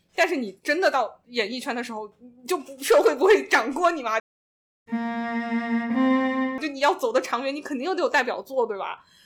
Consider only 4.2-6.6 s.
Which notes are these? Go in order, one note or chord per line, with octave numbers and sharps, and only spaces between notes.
A#3
C4